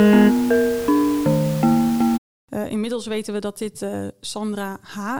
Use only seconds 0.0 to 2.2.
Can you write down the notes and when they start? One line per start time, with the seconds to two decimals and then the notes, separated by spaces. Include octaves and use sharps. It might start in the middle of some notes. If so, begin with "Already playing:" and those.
Already playing: G#3 A#4
0.13 B3
0.50 A#4
0.88 D4
1.26 D#3
1.63 A#3
2.00 A#3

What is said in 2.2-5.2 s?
Eh, inmiddels weten we dat dit eh, Sandra H.